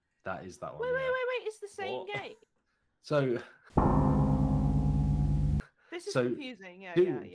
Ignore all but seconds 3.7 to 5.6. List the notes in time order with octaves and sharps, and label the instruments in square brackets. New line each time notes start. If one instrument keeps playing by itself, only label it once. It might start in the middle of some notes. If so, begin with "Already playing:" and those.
[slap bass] G1 C#2 G#2 C4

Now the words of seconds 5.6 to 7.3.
This is So, confusing. Yeah, Dune, yeah, yeah.